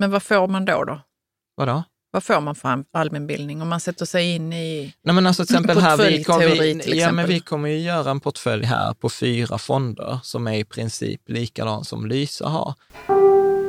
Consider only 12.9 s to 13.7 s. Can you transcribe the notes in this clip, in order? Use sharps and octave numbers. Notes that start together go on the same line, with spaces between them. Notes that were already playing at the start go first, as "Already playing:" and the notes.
G4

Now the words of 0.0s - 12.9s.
Men vad får man då? då? Vadå? Vad får man för allmänbildning om man sätter sig in i... Nej men alltså till exempel här, vi, kom, vi, ja, men vi kommer ju göra en portfölj här på fyra fonder som är i princip likadan som Lysa har.